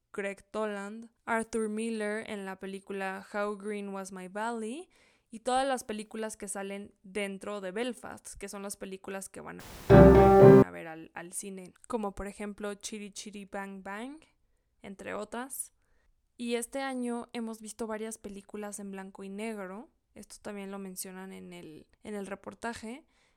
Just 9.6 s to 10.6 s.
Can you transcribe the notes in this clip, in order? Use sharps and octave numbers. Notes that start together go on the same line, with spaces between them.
C2 C3 F3 G3
G3
C3 G3 C4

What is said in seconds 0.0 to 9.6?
Greg Toland, Arthur Miller en la película How Green Was My Valley y todas las películas que salen dentro de Belfast, que son las películas que van